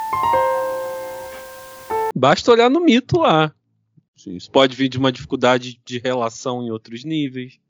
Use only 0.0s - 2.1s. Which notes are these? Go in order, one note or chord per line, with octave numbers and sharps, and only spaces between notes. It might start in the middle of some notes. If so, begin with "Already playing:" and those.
Already playing: A5
C6
A#5
C5 C6
A4 A5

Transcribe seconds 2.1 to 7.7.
Basta olhar no mito lá. Isso pode vir de uma dificuldade de relação em outros níveis.